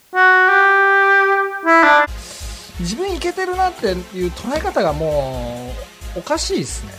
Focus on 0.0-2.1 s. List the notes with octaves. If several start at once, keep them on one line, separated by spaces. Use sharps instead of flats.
F#4
G4
E4
D4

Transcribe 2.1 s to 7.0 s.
自分いけてるなっていう捉え方がもうおかしいですね。